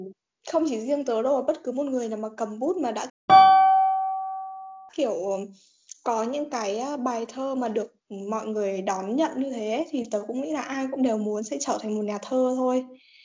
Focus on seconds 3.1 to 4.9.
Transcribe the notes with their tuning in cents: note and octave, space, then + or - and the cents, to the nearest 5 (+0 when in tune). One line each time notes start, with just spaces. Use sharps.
G5 -40 D6 -35